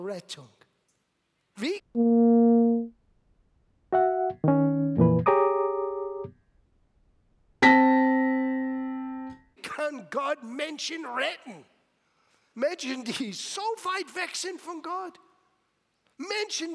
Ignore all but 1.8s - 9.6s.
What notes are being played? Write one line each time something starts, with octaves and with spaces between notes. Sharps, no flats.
A#3
F#4 E5 F#5
D#3 C#4
F2 A#2 E3 B4
G4 G#4 C#5 A#5 D6 D#6
C4 A5 A#6 B6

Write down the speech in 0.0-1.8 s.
Rettung. Wie